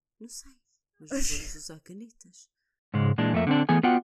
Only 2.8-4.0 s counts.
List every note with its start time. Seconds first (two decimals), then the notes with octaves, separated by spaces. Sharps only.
2.94 G#2 C#3 G#3
3.18 A#2 E3 G#3 D4
3.33 F2 A3 A#3 E5
3.47 D3 C4 D4
3.69 E3 A3 B3 G#4 G#5
3.83 B3 F4 F#4 D5 F#5 G5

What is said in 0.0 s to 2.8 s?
Não sei, mas vamos usar canetas.